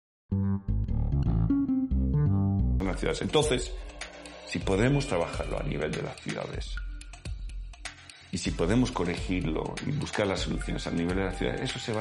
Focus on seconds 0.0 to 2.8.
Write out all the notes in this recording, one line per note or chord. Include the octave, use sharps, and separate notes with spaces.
G2
G#1
D1
C#2
A1
C#4
C4
C2
D3
G2
B1